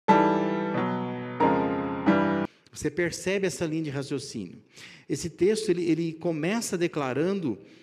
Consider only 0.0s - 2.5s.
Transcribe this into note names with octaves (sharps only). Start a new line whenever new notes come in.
G#2 E3 G3 A4 A5
B2 F#3
F2 C#3 F3 G#3 A#4 A#5
G2 E3 G3